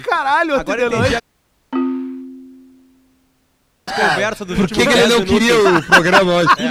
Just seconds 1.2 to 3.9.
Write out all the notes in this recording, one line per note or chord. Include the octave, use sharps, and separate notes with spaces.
C4 F4